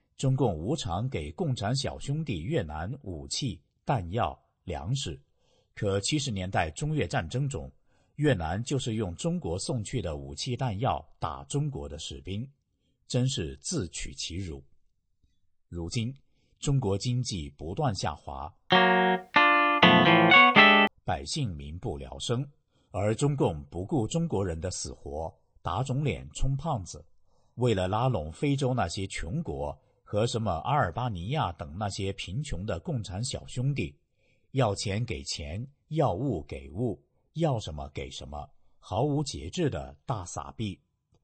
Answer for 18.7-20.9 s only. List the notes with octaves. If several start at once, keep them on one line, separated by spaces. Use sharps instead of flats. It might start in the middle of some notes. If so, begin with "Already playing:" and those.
F#3 A#3
D4 F4
B1 F#2 F3 A3 B3
A2 E3 F3
B3 C#5 F#5
G#3 D4 G4 A4 C5 E5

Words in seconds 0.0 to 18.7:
中共无偿给共产小兄弟越南武器、弹药、粮食，可七十年代中越战争中，越南就是用中国送去的武器弹药打中国的士兵，真是自取其辱。如今，中国经济不断下滑，